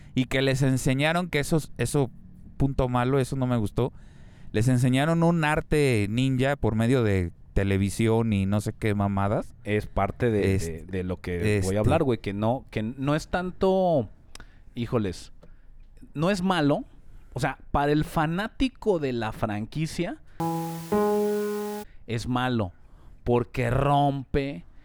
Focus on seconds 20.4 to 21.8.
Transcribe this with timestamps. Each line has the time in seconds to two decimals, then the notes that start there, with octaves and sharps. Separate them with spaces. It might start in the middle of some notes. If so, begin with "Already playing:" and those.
Already playing: E3
20.92 G#3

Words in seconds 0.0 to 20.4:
Y que les enseñaron que eso, eso, punto malo, eso no me gustó. Les enseñaron un arte ninja por medio de televisión y no sé qué mamadas. Es parte de, Este- de- de lo que voy este- a hablar, güey. Que no, que no es tanto. Híjoles. No es malo. O sea, para el fanático de la franquicia